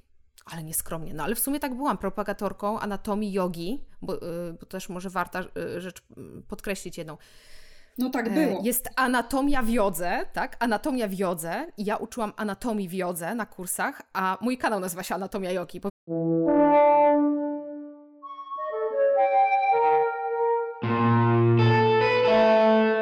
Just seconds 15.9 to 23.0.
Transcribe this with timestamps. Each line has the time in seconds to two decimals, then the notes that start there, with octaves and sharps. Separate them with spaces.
16.08 E3
16.46 D4
18.23 C#6
18.57 D#5
18.71 A4
18.92 C#5
19.16 G5
19.73 A#4
20.26 A#4
20.83 A#2
21.59 A4
22.01 B4
22.24 A4 E5